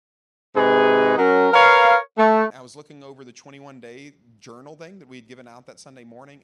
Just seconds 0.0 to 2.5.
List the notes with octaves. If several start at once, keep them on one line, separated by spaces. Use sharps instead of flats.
G#2 C3 D#4 G#4 B4
F#3 C#4 A#4
A#4 B4 C#5 F5
A3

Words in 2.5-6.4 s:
I was looking over the 21 day journal thing that we had given out that Sunday morning.